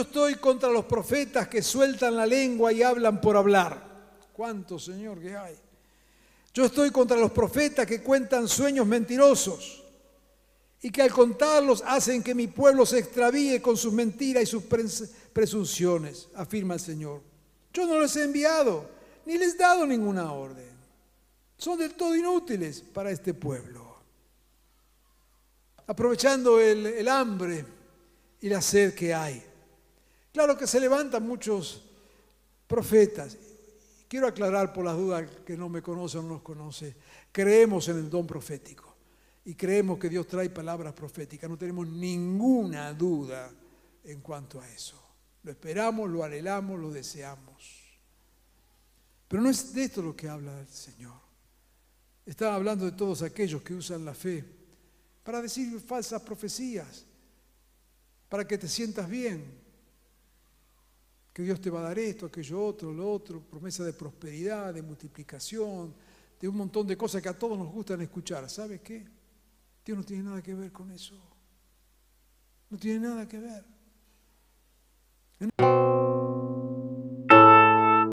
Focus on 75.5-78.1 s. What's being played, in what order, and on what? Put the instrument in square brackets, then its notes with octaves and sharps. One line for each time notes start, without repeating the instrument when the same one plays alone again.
[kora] B2 C4
[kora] A2 E4 G#4 [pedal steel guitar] A4